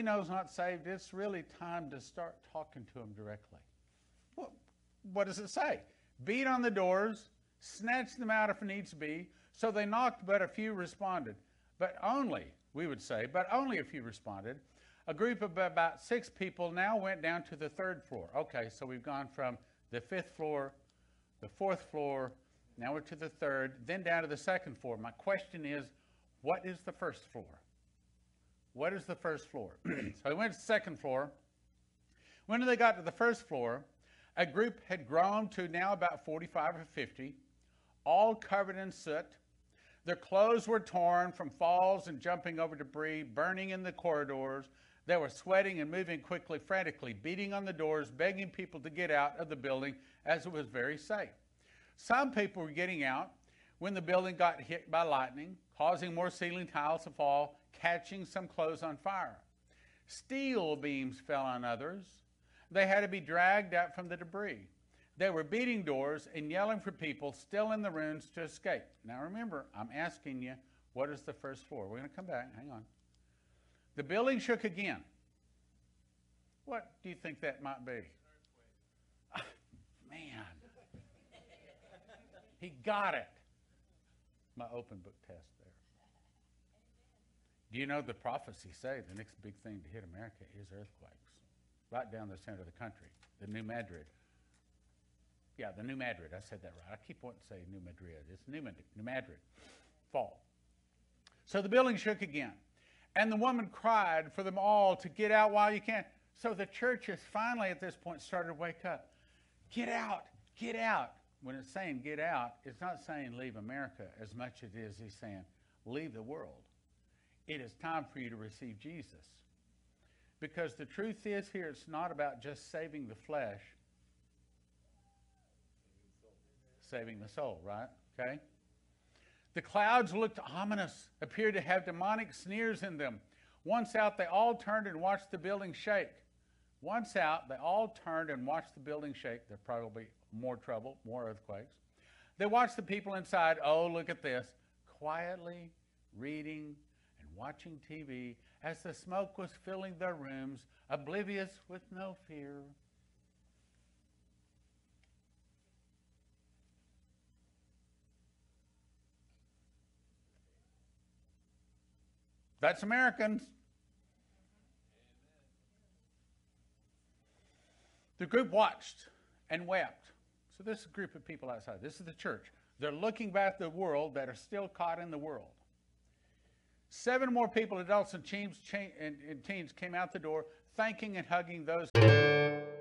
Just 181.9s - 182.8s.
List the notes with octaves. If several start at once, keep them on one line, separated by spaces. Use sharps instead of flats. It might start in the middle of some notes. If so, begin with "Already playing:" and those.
A#2
A2
D3